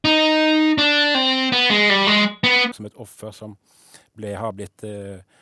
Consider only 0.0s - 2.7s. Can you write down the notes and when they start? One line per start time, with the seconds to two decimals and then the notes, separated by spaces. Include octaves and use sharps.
0.05 D#4
0.78 D4
1.15 C4
1.52 B3
1.70 G#3
1.89 G3
2.07 G#3
2.44 B3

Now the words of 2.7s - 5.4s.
som et offer som ble, har blitt eh,